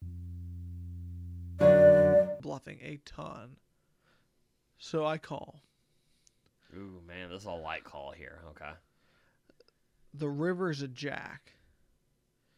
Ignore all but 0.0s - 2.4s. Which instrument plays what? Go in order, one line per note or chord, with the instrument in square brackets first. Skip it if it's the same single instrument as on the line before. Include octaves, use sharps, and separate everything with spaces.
[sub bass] F2
[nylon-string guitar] F#2 D3 F#3 [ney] D5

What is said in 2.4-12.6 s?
bluffing a ton. So I call. Ooh, man, this is a light call here. Okay. The river's a jack.